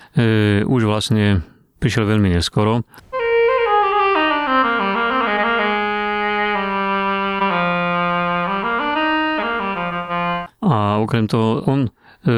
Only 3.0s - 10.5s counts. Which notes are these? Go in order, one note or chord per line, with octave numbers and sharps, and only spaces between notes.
C5
A#4
C5
A#4
G#4
G4
G#4
G4
D#4
D4
C4
A#3
G3
A#3
C4
A#3
G#3
G#3
A#3
G#3
G3
G3
F3
G3
A#3
D4
D#4
G#3
A#3
G3
F3
F3
F3